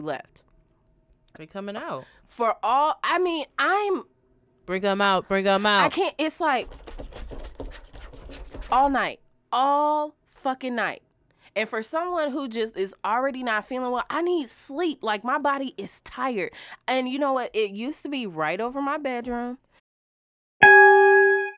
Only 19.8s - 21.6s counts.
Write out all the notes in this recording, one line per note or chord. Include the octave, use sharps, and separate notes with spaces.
G4 G#5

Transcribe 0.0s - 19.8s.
left. They coming out. For all, I mean, I'm Bring them out. Bring them out. I can't. It's like all night, all fucking night. And for someone who just is already not feeling well, I need sleep. Like my body is tired. And you know what? It used to be right over my bedroom.